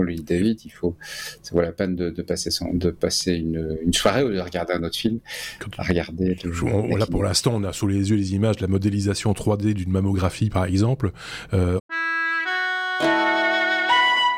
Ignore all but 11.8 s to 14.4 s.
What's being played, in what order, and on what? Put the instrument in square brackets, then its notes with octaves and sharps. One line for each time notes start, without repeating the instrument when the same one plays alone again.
[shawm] E4
F#4
[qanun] A3 E4 D#5
[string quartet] B5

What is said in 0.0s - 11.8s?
le dit David, il faut, ça vaut la peine de, de passer de passer une, une soirée ou de regarder un autre film, à regarder. là, pour l'instant, on a sous les yeux les images de la modélisation 3D d'une mammographie, par exemple. Euh,